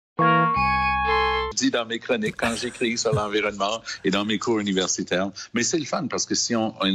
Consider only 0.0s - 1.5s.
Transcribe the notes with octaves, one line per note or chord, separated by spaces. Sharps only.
E3 A#3 A#4 F5 C#6 G#6
C2 G#5 C#7 D#7
A4 C6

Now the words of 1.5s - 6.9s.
dis dans mes chroniques quand j'écris sur l'environnement et dans mes cours universitaires. Mais c'est le fun parce que si on